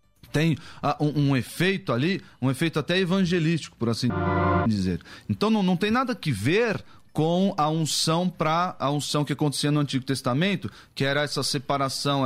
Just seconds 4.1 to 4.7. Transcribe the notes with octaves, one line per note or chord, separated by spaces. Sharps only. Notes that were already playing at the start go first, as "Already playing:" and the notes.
Already playing: F#2 D3 F3
B4
C5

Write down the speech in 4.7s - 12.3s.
dizer. Então não, não tem nada que ver com a unção para a unção que acontecia no Antigo Testamento, que era essa separação,